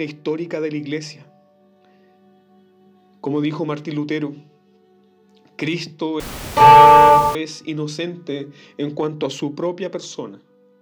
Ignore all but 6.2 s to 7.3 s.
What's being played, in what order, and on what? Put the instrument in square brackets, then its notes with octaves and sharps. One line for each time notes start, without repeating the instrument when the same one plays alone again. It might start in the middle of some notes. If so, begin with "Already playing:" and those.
[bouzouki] D3 A#3 D4